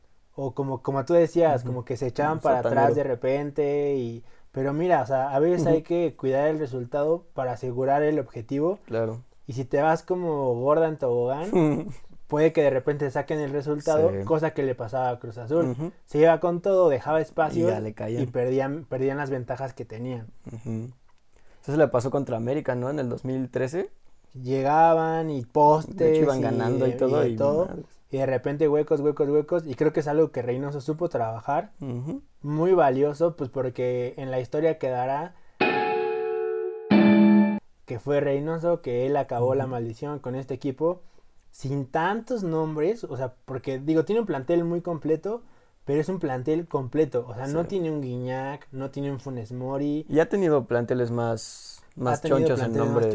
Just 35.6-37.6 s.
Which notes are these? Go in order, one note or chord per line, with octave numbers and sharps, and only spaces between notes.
F#4 A4 G#5
G#3 E4 D5 A5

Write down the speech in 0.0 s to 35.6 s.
o como, como tú decías, como que se echaban para atrás de repente y... Pero mira, o sea, a veces hay que cuidar el resultado para asegurar el objetivo Claro. y si te vas como gorda en tobogán, puede que de repente saquen el resultado, Sí. cosa que le pasaba a Cruz Azul. Se iba con todo, dejaba espacio Y y perdían, perdían las ventajas que tenían. Ujú. Eso se le pasó contra América, ¿no? En el 2013. Llegaban y postes. De hecho, iban ganando y todo. Y todo. madres. Y de repente huecos, huecos, huecos. Y creo que es algo que Reynoso supo trabajar. Muy valioso, pues porque en la historia quedará